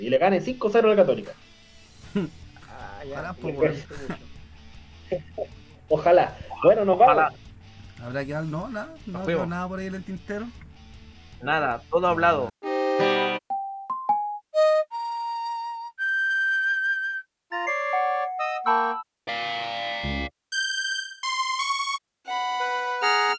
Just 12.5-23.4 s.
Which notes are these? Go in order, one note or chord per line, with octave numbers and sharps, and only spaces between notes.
D#4 G4 C5
B2 G3
G5
C6
G#5
D#5
A#5
G6
F4 A#5 A6
C#5 D5 C7
F#5
D#5 D#6 E6
A#3 G5 A5 B5 C#6 E6
D5 F5
C#2
G6
C6
C#6
F#5 B5
B4
G#4 F#5 A#5 F6